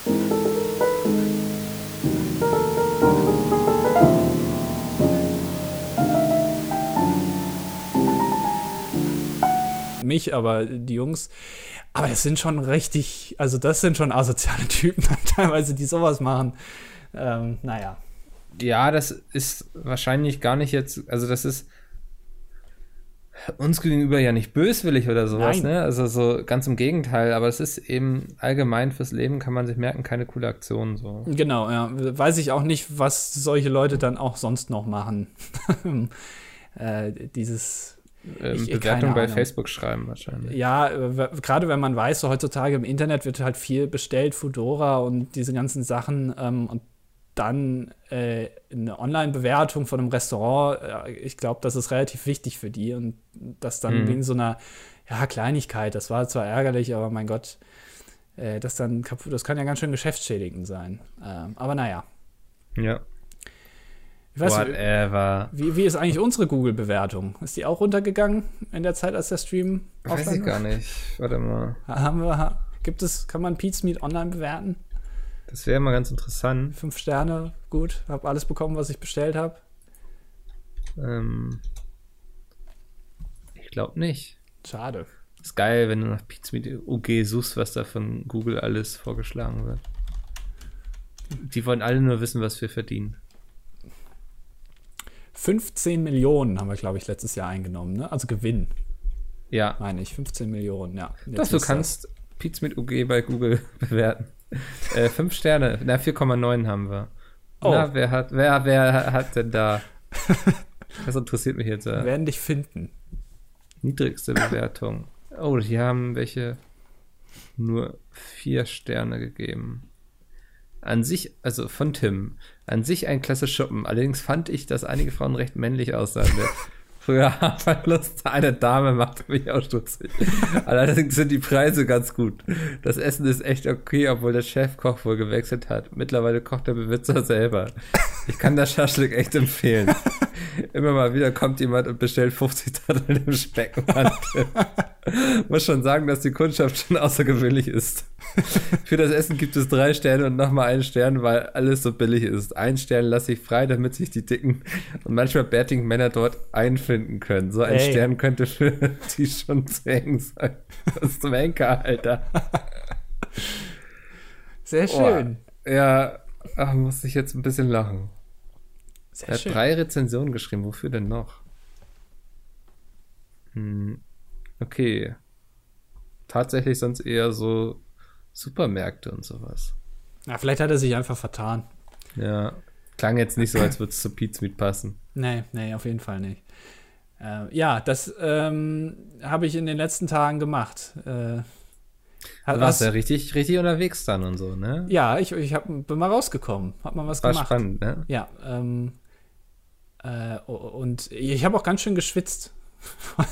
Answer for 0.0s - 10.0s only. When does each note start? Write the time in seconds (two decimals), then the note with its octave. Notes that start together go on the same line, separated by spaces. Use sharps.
0.06 G#2 E3 G#3 C4 A#4
0.31 A4
0.45 A4
0.55 A#4
0.81 B4
1.05 G#1 G#2 D#3 G#3 A4
2.03 F1 D#2 D#3 F#3
2.41 A#4
2.53 A4
2.77 A#4
3.02 E1 D#2 D3 G3 A#3 A#4
3.27 G#4
3.51 G#4
3.67 A4
3.84 B4
3.96 F5
4.00 E1 D#2 C#3 F3 E5
4.99 F#1 F2 C#3 F3
5.97 D2 C3 D#3 F5
6.09 F5
6.14 E5
6.30 E5
6.71 G5
6.96 F#2 D3 F3 A5
7.94 C#2 C3 E3 G3 C4 A5
8.07 A5
8.19 A#5
8.32 A5
8.44 G#5
8.93 D2 D3 F3
9.43 F#5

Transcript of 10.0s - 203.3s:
mich, aber die Jungs. Aber es sind schon richtig, also das sind schon asoziale Typen teilweise, die sowas machen. Ähm, naja. Ja, das ist wahrscheinlich gar nicht jetzt, also das ist uns gegenüber ja nicht böswillig oder sowas, Nein. ne? Also so ganz im Gegenteil, aber es ist eben allgemein fürs Leben kann man sich merken, keine coole Aktion so. Genau, ja. Weiß ich auch nicht, was solche Leute dann auch sonst noch machen. äh, dieses Ähm, Ich- Bewertung bei Ahnung. Facebook schreiben wahrscheinlich. Ja, äh, gerade wenn man weiß, so heutzutage im Internet wird halt viel bestellt, Foodora und diese ganzen Sachen ähm, und dann äh, eine Online-Bewertung von einem Restaurant, äh, ich glaube, das ist relativ wichtig für die und das dann Mhm. wegen so einer ja, Kleinigkeit, das war zwar ärgerlich, aber mein Gott, äh, das dann kaputt, das kann ja ganz schön geschäftsschädigend sein. Ähm, aber naja, Ja. ich weiß nicht, Whatever. wie, wie ist eigentlich unsere Google-Bewertung? Ist die auch runtergegangen in der Zeit, als der Stream Weiß ich gar nicht. Warte mal. Haben wir, gibt es, kann man Meat online bewerten? Das wäre mal ganz interessant. Fünf Sterne, gut, habe alles bekommen, was ich bestellt habe. Ähm, ich glaube nicht. Schade. Ist geil, wenn du nach Pizza mit UG suchst, was da von Google alles vorgeschlagen wird. Die wollen alle nur wissen, was wir verdienen. 15 Millionen haben wir, glaube ich, letztes Jahr eingenommen, ne? Also Gewinn. Ja. Meine ich, 15 Millionen, ja. Jetzt Dass du kannst Pizza mit UG bei Google bewerten. Äh, fünf Sterne, na 4,9 haben wir. Oh. Na, wer hat, wer, wer hat denn da? Das interessiert mich jetzt. Äh, Werden dich finden. niedrigste Bewertung. Oh, die haben welche nur vier Sterne gegeben. An sich, also von Tim, an sich ein klasse Schuppen. Allerdings fand ich, dass einige Frauen recht männlich aussahen. Früher Haferlust eine Dame macht mich auch stutzig. Allerdings sind die Preise ganz gut. Das Essen ist echt okay, obwohl der Chefkoch wohl gewechselt hat. Mittlerweile kocht der Besitzer selber. Ich kann das Schaschlik echt empfehlen. Immer mal wieder kommt jemand und bestellt 50 Datteln im Speckmantel. Muss schon sagen, dass die Kundschaft schon außergewöhnlich ist. Für das Essen gibt es drei Sterne und nochmal einen Stern, weil alles so billig ist. Ein Stern lasse ich frei, damit sich die dicken und manchmal bärtigen Männer dort einfinden können. So ein Ey. Stern könnte für die schon zu eng sein. Das ist zum Henker, Alter. Sehr schön. Oh, ja, ach, muss ich jetzt ein bisschen lachen. Sehr Er hat schön. drei Rezensionen geschrieben. Wofür denn noch? Hm, okay. Tatsächlich sonst eher so Supermärkte und sowas. Na, vielleicht hat er sich einfach vertan. Ja. Klang jetzt nicht so, als würde es zu Pizmeat passen. Nee, nee, auf jeden Fall nicht. Äh, ja, das ähm, habe ich in den letzten Tagen gemacht. Äh, Du hat, warst hast, ja richtig, richtig unterwegs dann und so, ne? ja, ich, ich hab, bin mal rausgekommen, hab mal was War gemacht. spannend, ne? Ja, ähm, äh, und ich habe auch ganz schön geschwitzt.